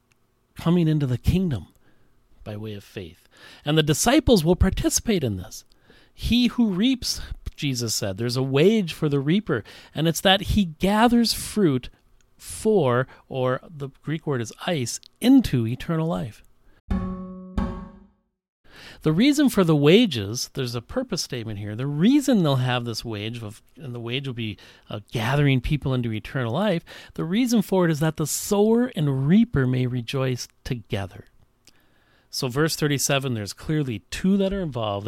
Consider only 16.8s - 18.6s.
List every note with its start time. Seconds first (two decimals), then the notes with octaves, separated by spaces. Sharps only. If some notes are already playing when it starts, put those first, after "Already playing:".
16.91 F#3
17.58 F#3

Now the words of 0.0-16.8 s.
coming into the kingdom by way of faith. And the disciples will participate in this. He who reaps, Jesus said, there's a wage for the reaper, and it's that he gathers fruit for, or the Greek word is eis, into eternal life.